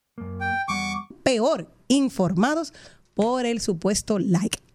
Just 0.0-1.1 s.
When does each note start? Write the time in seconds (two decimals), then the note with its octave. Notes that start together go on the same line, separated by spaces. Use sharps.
0.18 F#2 A#3
0.41 G5
0.68 E2 G3 F#5 C#6 D6